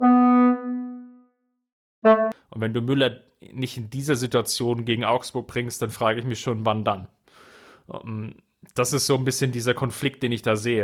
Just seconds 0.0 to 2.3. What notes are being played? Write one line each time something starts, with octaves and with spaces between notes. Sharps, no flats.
B3
A3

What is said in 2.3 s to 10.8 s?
Und wenn du Müller nicht in dieser Situation gegen Augsburg bringst, dann frage ich mich schon, wann dann. Ähm, das ist so ein bisschen dieser Konflikt, den ich da sehe.